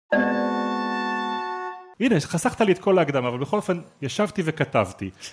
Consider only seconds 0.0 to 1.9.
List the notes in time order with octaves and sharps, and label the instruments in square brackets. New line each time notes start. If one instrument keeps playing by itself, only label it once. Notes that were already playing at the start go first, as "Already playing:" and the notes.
[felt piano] G#3 B3 C4 [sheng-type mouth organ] F#4 [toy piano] D5 [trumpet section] A5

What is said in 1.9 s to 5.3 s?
הנה, חסכת לי את כל ההקדמה, אבל בכל אופן, ישבתי וכתבתי.